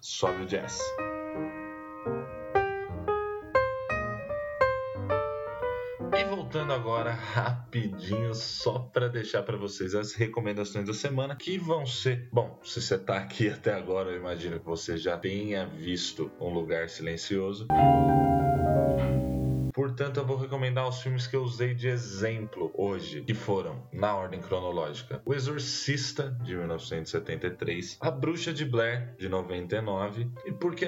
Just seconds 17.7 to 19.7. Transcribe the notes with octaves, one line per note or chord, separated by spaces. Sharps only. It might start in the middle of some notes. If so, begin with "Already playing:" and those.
Already playing: D#2 G5
C#3 F5
D#2
C#3 G5
D#2 F5
C#3 F5
D#2 F5
D#5
C#3 C#5
C2
C3 D#3
C2
C3 D#3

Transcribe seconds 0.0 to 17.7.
Sobe o jazz. Voltando agora rapidinho só para deixar para vocês as recomendações da semana que vão ser, bom, se você tá aqui até agora, eu imagino que você já tenha visto Um Lugar Silencioso.